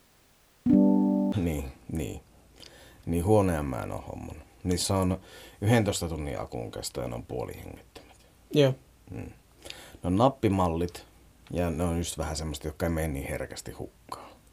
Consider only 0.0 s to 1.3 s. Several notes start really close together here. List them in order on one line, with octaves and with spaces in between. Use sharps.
B3 D4 G3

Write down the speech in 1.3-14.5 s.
Niin, niin. Niin huoneja mä en ole hommannut. Niissä on 11 tunnin akun kesto ja ne on puoli hengettömät. Joo. Ne on nappimallit ja ne on just vähän semmoista, jotka ei mene niin herkästi hukkaan.